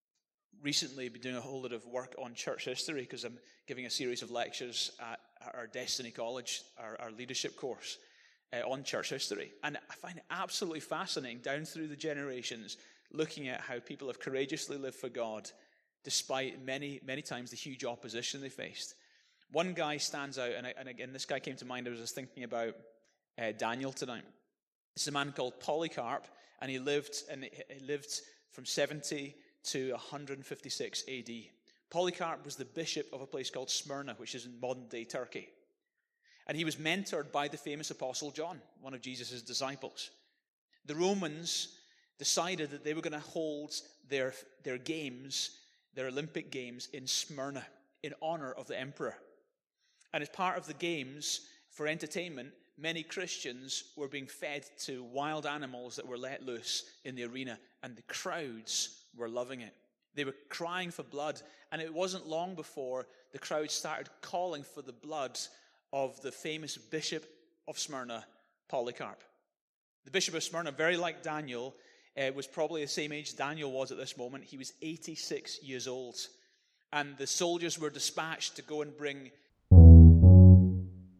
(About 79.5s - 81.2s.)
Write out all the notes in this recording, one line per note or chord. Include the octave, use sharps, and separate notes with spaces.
F#2
E2
F#2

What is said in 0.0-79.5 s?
recently been doing a whole lot of work on church history because I'm giving a series of lectures at our Destiny College, our, our leadership course. Uh, on church history. And I find it absolutely fascinating down through the generations, looking at how people have courageously lived for God despite many, many times the huge opposition they faced. One guy stands out, and, I, and again, this guy came to mind as I was thinking about uh, Daniel tonight. It's a man called Polycarp, and he lived, and he lived from 70 to 156 AD. Polycarp was the bishop of a place called Smyrna, which is in modern day Turkey. And he was mentored by the famous apostle John, one of Jesus' disciples. The Romans decided that they were going to hold their, their games their Olympic Games in Smyrna in honor of the emperor. And as part of the games, for entertainment, many Christians were being fed to wild animals that were let loose in the arena, and the crowds were loving it. They were crying for blood, and it wasn't long before the crowd started calling for the blood of the famous bishop of Smyrna, Polycarp. The bishop of Smyrna, very like Daniel, uh, was probably the same age Daniel was at this moment. He was 86 years old. And the soldiers were dispatched to go and bring